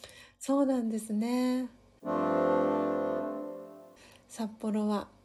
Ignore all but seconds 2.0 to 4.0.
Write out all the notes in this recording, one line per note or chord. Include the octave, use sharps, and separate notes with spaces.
G2 F3 A3 C4 D4